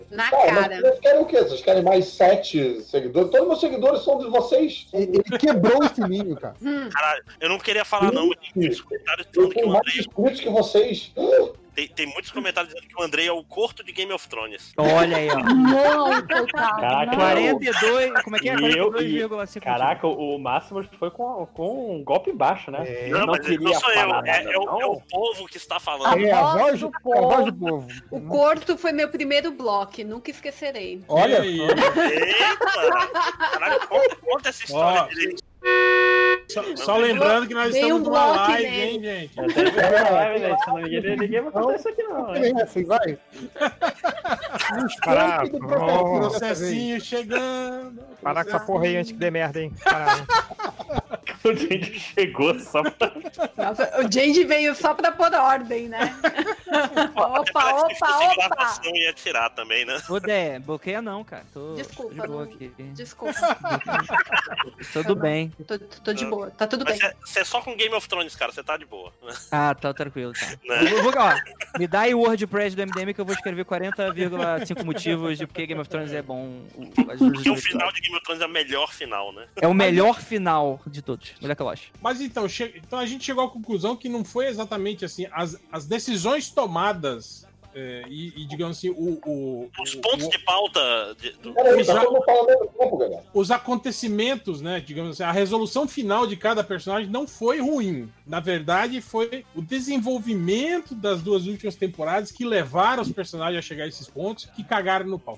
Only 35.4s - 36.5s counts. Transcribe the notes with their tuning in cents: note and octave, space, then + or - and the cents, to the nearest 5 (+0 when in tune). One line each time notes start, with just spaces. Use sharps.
F#4 -20 B4 +0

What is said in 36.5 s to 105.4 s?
só, não. só lembrando que nós Dei estamos um numa live, nele. hein, gente? Live, né? Não ninguém, ninguém vai contar isso aqui, não. Vem assim, vai. Parar, processo. Processinho chegando. Parar com essa porra aí antes que dê merda, hein? Caralho. O gente chegou só pra. Nossa, o Jandy veio só pra pôr ordem, né? opa, opa, opa! ia tirar também, né? Ô, Dé, bloqueia não, cara. Tô Desculpa, de boa não- aqui. Desculpa, Tudo bem. tô, tô de boa, tá tudo Mas bem. você é só com Game of Thrones, cara, você tá de boa. Ah, tá tranquilo, tá. Né? Eu vou, ó, me dá aí o WordPress do MDM que eu vou escrever 40,5 motivos de porque Game of Thrones é bom. o- Porque o final de Game of Thrones é o melhor final, né? É o melhor final de todos. Melhor que eu acho. Mas então, che- então a gente chegou à conclusão que não foi exatamente assim. As, as decisões tomadas tomadas é, e, e, digamos assim, o, o- Os o- pontos o- de pauta. de- do- tá mesmo tempo, galera. os acontecimentos, né? Digamos assim, a resolução final de cada personagem não foi ruim. Na verdade, foi o desenvolvimento das duas últimas temporadas que levaram os personagens a chegar a esses pontos que cagaram no pau.